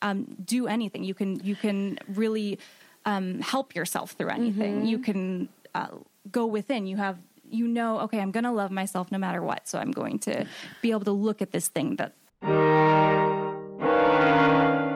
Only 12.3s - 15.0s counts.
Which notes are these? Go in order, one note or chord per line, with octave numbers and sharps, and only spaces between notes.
D#3 G3 A#5
D#3 C#4 D4 B4 F5